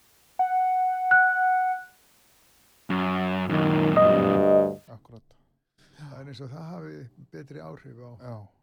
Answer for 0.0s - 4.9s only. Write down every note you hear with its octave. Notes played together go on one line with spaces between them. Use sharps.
F#5
F#6
F#2
F#2 A#2 D#3
D2 G2 D#5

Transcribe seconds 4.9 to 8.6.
Akkurat. Það er eins og það hafi betri áhrif á já,